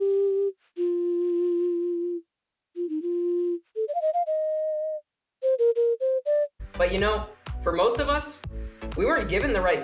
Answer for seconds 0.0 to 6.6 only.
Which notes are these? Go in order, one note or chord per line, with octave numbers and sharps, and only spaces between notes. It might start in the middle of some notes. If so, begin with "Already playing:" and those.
Already playing: G4
F4
F4
D#4
F4
A4
D5
F5
D#5
F5
D#5
C5
A#4
A#4
C5
D5